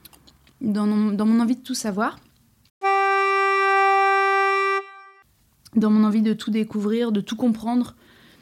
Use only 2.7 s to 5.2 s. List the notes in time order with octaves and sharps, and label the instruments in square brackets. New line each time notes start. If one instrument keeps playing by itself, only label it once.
[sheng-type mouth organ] G4 G5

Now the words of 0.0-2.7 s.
dans, mon, envie de tout savoir,